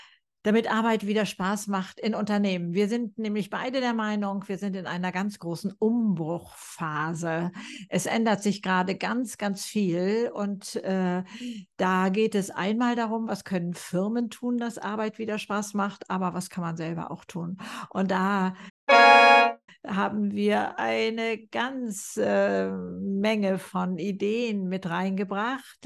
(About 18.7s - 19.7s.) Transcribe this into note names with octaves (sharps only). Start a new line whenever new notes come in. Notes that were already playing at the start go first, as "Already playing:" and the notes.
A#3 B3 C#4 C#5 G#5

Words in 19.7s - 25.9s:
haben wir eine ganz äh, Menge von Ideen mit reingebracht.